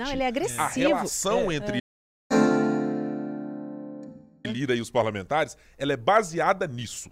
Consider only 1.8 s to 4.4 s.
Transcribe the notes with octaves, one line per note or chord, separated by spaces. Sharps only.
D3 F3 A3 C4